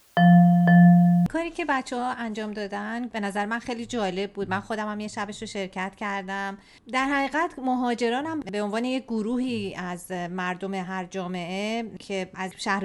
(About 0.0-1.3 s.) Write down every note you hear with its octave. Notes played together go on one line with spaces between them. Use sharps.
F3
F3